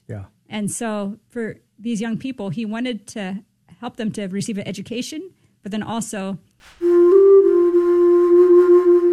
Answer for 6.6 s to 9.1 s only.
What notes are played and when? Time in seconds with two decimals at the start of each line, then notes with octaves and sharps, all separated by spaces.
6.82 F4
7.12 G4
7.43 F4
7.73 F4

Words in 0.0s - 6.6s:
Yeah. And so for these young people, he wanted to help them to receive an education, but then also